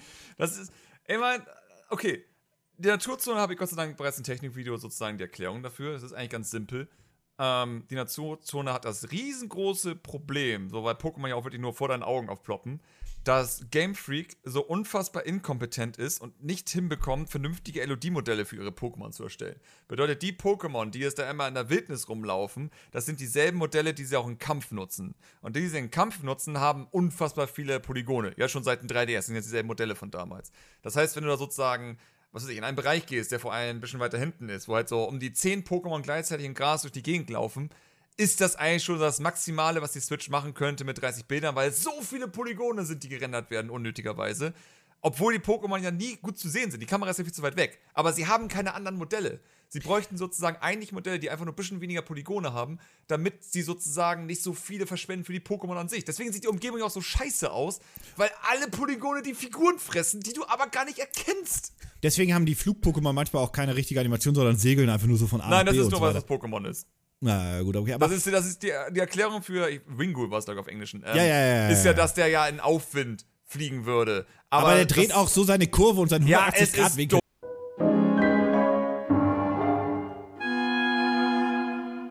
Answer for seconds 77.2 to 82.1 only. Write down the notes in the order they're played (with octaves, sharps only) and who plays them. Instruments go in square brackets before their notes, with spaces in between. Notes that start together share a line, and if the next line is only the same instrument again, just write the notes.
[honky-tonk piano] B4
[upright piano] F3 G3 [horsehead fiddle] G#3 C#4 [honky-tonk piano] D#4 D5
[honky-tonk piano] D#4 G4 B4 [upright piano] G6 B6
[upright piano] C#5 D#5 B5 [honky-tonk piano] F5 C#6
[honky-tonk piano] G#1 D2 G2 [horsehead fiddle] D4
[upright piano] G4 G#4 F5
[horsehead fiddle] B3 F4 [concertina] G#5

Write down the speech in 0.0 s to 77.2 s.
Das ist, ich mein, okay. Die Naturzone habe ich Gott sei Dank bereits ein Technikvideo sozusagen die Erklärung dafür. Es ist eigentlich ganz simpel. Ähm, die Naturzone hat das riesengroße Problem, so weil Pokémon ja auch wirklich nur vor deinen Augen aufploppen, dass Game Freak so unfassbar inkompetent ist und nicht hinbekommt, vernünftige LOD-Modelle für ihre Pokémon zu erstellen. Bedeutet, die Pokémon, die jetzt da immer in der Wildnis rumlaufen, das sind dieselben Modelle, die sie auch im Kampf nutzen. Und die, die sie im Kampf nutzen, haben unfassbar viele Polygone. Ja, schon seit dem 3DS sind jetzt dieselben Modelle von damals. Das heißt, wenn du da sozusagen was weiß ich, in einen Bereich gehst, der vor allem ein bisschen weiter hinten ist, wo halt so um die 10 Pokémon gleichzeitig im Gras durch die Gegend laufen, ist das eigentlich schon das Maximale, was die Switch machen könnte mit 30 Bildern, weil so viele Polygone sind, die gerendert werden, unnötigerweise. Obwohl die Pokémon ja nie gut zu sehen sind. Die Kamera ist ja viel zu weit weg. Aber sie haben keine anderen Modelle. Sie bräuchten sozusagen eigentlich Modelle, die einfach nur ein bisschen weniger Polygone haben, damit sie sozusagen nicht so viele verschwenden für die Pokémon an sich. Deswegen sieht die Umgebung auch so scheiße aus, weil alle Polygone die Figuren fressen, die du aber gar nicht erkennst. Deswegen haben die Flug-Pokémon manchmal auch keine richtige Animation, sondern segeln einfach nur so von A Nein, das ist nur, so was das Pokémon ist. Na gut, okay. Aber Das ist, das ist die, die Erklärung für Wingull, war es glaube ich auf Englischen. Ähm, Ja, ja, ja, ja, Ist ja, ja. dass der ja in Aufwind fliegen würde. Aber, aber der dreht das, auch so seine Kurve und seinen Ja, 180 es Grad ist Winkel.